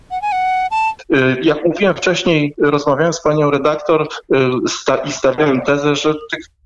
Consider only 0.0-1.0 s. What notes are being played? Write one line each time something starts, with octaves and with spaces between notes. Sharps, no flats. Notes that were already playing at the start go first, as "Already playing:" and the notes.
F#5
G#5
F#5
A5